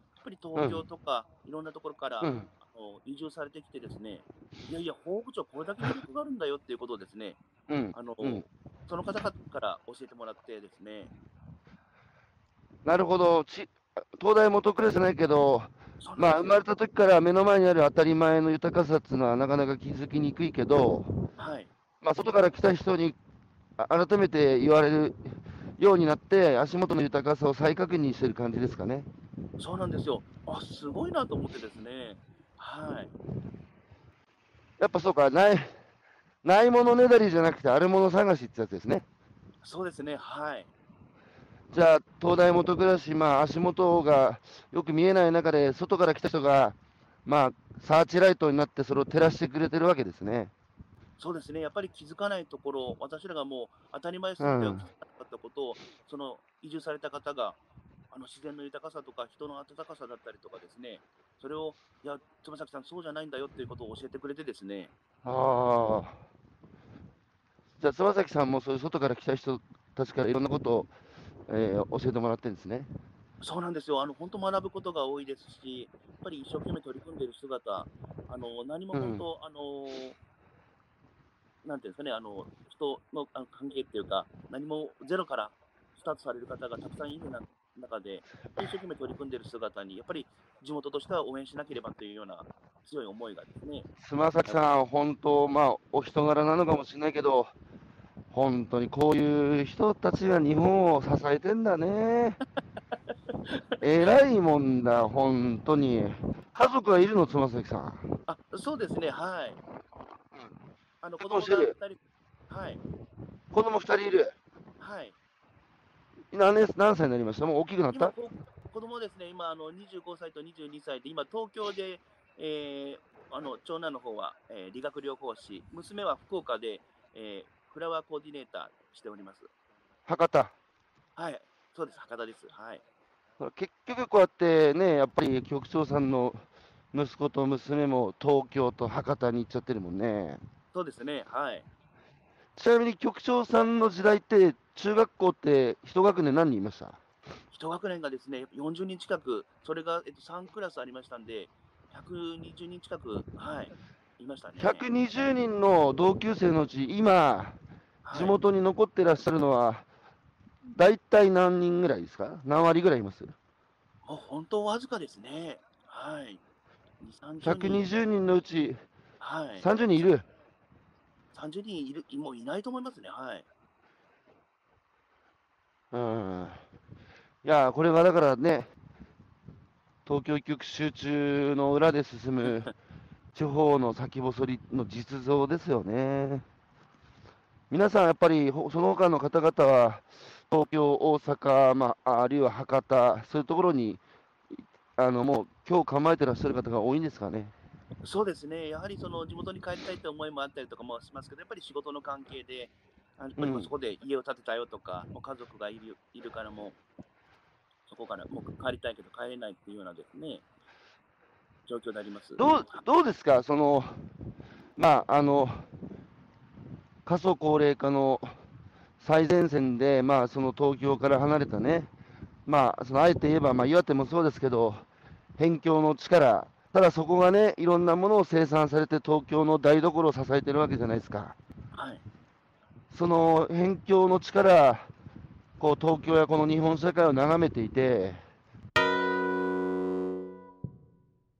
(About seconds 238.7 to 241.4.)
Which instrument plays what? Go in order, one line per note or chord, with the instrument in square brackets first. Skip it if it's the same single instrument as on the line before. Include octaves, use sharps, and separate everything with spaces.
[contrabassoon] F#2 [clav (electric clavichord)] A#4 D#5 [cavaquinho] B4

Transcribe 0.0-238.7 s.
やっぱり東京とか、いろんなところから、うん。あの移住されてきてですね、いやいや、北部町これだけ魅力があるんだよっていうことをですね、うん。あの、うんその方々から教えてもらってですね、なるほど。ち東大元暮らしじゃないけど、そまあ、生まれた時から目の前にある当たり前の豊かさっていうのはなかなか気づきにくいけど、はい、まあ、外から来た人にあ改めて言われるようになって、足元の豊かさを再確認してる感じですかね。そうなんですよ。あ、すごいなと思ってですね、はい、やっぱそうか、ない、ないものねだりじゃなくて、あるもの探しってやつですね。そうですね、はい。じゃあ、東大元暮らし、まあ、足元がよく見えない中で、外から来た人が、まあ、サーチライトになって、それを照らしてくれてるわけですね。そうですね、やっぱり気づかないところ、私らがもう当たり前すぎては気づかなかったことを、その移住された方が、あの自然の豊かさとか、人の温かさだったりとかですね、それを、いや、妻崎さん、そうじゃないんだよっていうことを教えてくれてですね、ああ。じゃあ、妻崎さんもそういう外から来た人たちからいろんなことを、えー教えてもらってるんですね。そうなんですよ、あの本当学ぶことが多いですし、やっぱり一生懸命取り組んでいる姿、あの何も本当、あのなんていうんですかね、あの人の関係っていうか、何もゼロからスタートされる方がたくさんいるな中で、一生懸命取り組んでいる姿に、やっぱり地元としては応援しなければというような強い思いがですね、妻崎さん、本当、まあ、お人柄なのかもしれないけど、本当にこういう人たちが日本を支えてんだね。偉いもんだ、本当に。家族はいるの、妻崎さん。あそうですね、はい。あの子供結婚してるが2 人、はい、子供二人いる。はい。何年何歳になりました？もう大きくなった？子供ですね、今あの25歳と22歳で、今、東京で、えーあの長男の方は、えー理学療法士、娘は福岡で、えーフラワーコーディネーターしております。博多？はい、そうです、博多です。はい、結局こうやってね、やっぱり局長さんの息子と娘も東京と博多に行っちゃってるもんね。そうですね、はい。ちなみに局長さんの時代って、中学校って一学年何人いました？一学年がですね、40人近く、それが、えっと、3クラスありましたんで、120人近く、はい、いましたね。?120 人の同級生のうち、今、は い地元に残ってらっしゃるのは、大体何人ぐらいですか？何割ぐらいいます？もう本当わずかですね。はい。2 30人。?120 人のうち はい。30人いる？30人いる、もういないと思いますね。はい。うん。いや、これがだからね、東京一極集中の裏で進む地方の先細りの実像ですよね。皆さんやっぱりほその他の方々は東京、大阪、まあ、あるいは博多、そういうところにいあのもう今日構えてらっしゃる方が多いんですかね。そうですね。やはりその地元に帰りたいって思いもあったりとかもしますけど、やっぱり仕事の関係で、あやっぱりそこで家を建てたよとか、もう家族がいるいるからもう、そこからもう帰りたいけど帰れないっていうようなですね、状況であります。どうどうですか、その、まあ、あの、過疎高齢化の最前線で、まあ、その東京から離れたね、まあ、そのあえて言えば、まあ、岩手もそうですけど、辺境の力、ただそこがね、いろんなものを生産されて、東京の台所を支えてるわけじゃないですか。はい。その辺境の力、こう東京やこの日本社会を眺めていて、